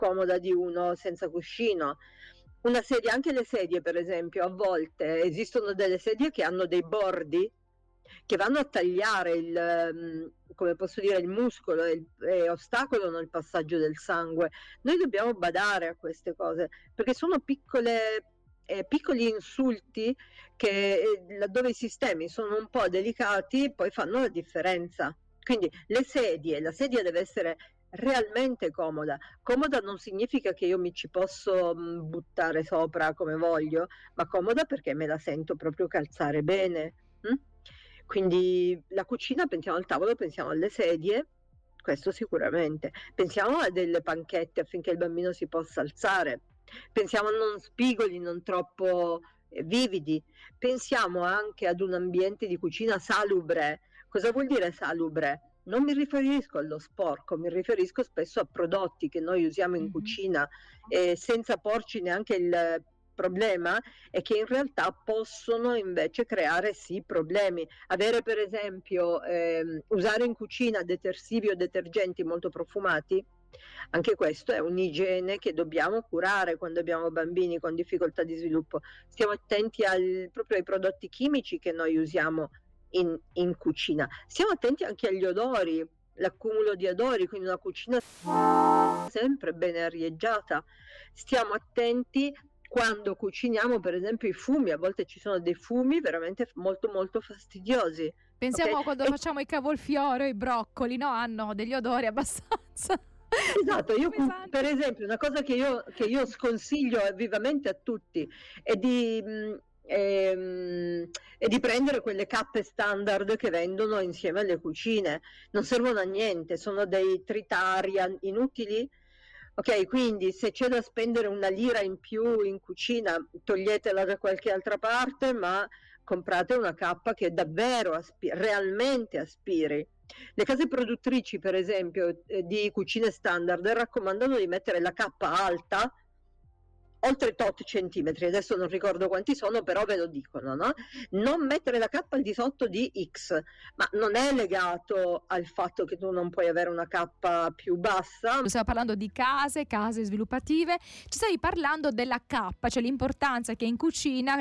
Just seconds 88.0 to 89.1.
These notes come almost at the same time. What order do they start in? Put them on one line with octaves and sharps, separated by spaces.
F3 D#4 C4 A4